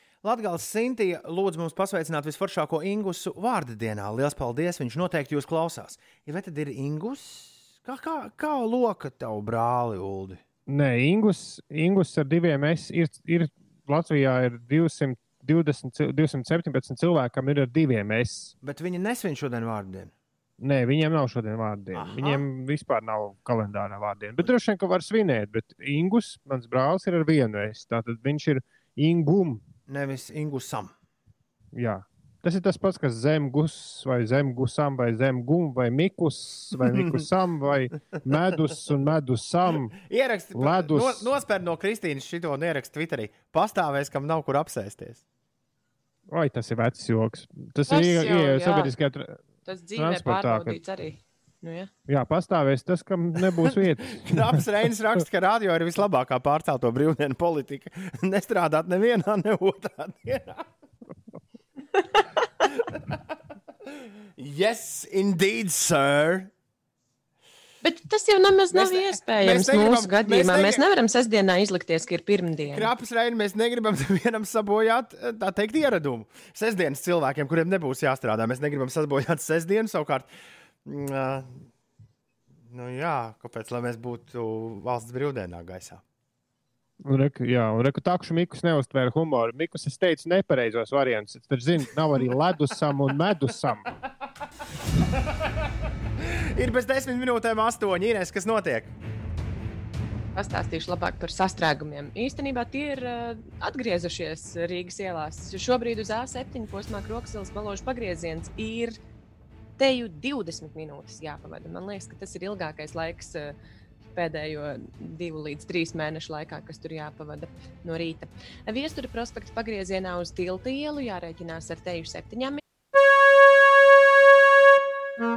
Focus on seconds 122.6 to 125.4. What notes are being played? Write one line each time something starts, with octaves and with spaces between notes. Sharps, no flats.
C#5
A#3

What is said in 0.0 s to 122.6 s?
Latvijas Sintīna lūdz mums pasveicināt visforšāko Ingusu vārdu dienā. Lielas paldies! Viņš noteikti jūs klausās. Ja vai tad ir Ingus? Kā, kā, kā loka tev brāli, Ulu? Nē, Ingus, Ingus ar diviem es ir, ir Latvijā ir 200 20, 217 cilvēkam ir ar diviem S. Bet viņi nesvin šodien vārdienu. Nē, viņiem nav šodien vārdiena. Aha. Viņiem vispār nav kalendārā vārdiena. Bet droši vien, ka var svinēt. Bet Ingus, mans brālis, ir ar vienu es. Tātad viņš ir Ingum. Nevis Ingusam. Jā. Tas ir tas pats, kas zemgus, vai zemgusam, vai zemgum, vai mikus, vai mikusam, vai medus un medusam. Ieraksti, ledus. No, nospēr no Kristīnas šito un ieraksti Twitterī. Pastāvēs, kam nav kur apsēsties. Vai tas ir vecs joks? Tas, Tas ir jā. sabiedriskajā. tra- Tas dzīvē Transportā, pārbaudīts arī. Nu, ja. Jā, pastāvēs tas, kam nebūs vietas. Knaps Reinis raksta, ka radio ir vislabākā pārcelto brīvdienu politika. Nestrādāt nevienā, ne otrā dienā. yes, indeed, sir. Bet tas jau nemaz nav Mēs iespējams mēs negribam- mūsu gadījumā. mēs Mēs, negri- nevaram sestdienā izlikties, ka ir pirmdiena. Knaps Reinis, mēs negribam nevienam sabojāt, eh, tā teikt, ieradumu. Sestdienas cilvēkiem, kuriem nebūs jāstrādā, mēs negribam sabojāt sestdienu savukārt. ā, Nu jā, kāpēc lai mēs būtu valsts brīvdienā gaisā? Un, reku, jā, un reku takšu Mikus neuztvēra humoru. Mikus, es teicu, nepareizos variantus. Tad, zini, nav arī ledusam un medusam. Ir bez desmit minūtēm astoņi. Ines, kas notiek? Pastāstīšu labāk par sastrēgumiem. Īstenībā tie ir uh, atgriezušies Rīgas ielās. Šobrīd uz A7 posmā Kroksilas balāžas pagrieziens ir te jau 20 minūtes jāpavada. Man liekas, ka tas ir ilgākais laiks uh, pēdējo divu līdz trīs mēnešu laikā, kas tur jāpavada no rīta. Viestura prospekta pagriezienā uz tilta ielu jārēķinās ar teju septiņām